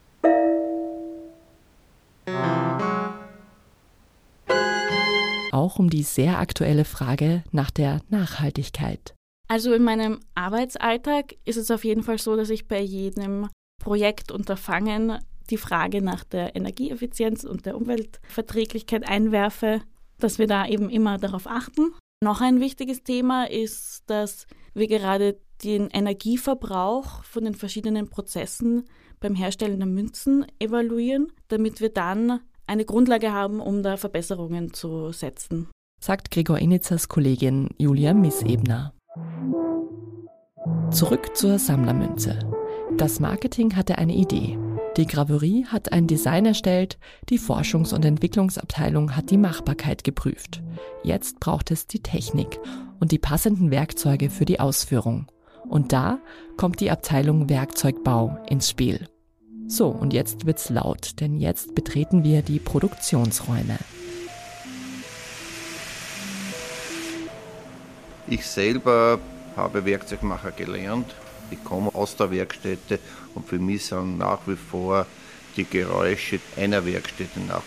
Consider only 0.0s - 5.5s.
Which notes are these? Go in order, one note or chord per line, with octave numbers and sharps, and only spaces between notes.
E4 A#4 D5 E5 F5
C3 F#3
E3 F3 E4
F#3 G#3 C#6
G#3 F4 F#4 G#4 C5 F#6
F#3 G#3 C6